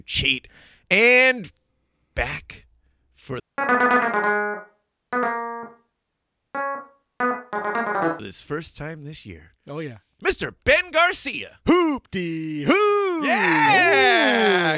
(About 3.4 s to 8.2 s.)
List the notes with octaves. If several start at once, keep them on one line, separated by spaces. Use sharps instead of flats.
C#4
B3
B3
B3
A#3
G#3
G#3
B3
A#3
C#4
B3
G#3
G#3
A#3
G#3
G3
E3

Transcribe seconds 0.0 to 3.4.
cheat. And back for